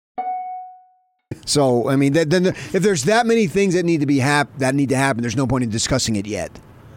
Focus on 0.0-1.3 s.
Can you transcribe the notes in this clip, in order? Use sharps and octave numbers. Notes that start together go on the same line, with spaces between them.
F#5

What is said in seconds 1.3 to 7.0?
So, I mean, that, then if there's that many things that need to be hap- that need to happen, there's no point in discussing it yet.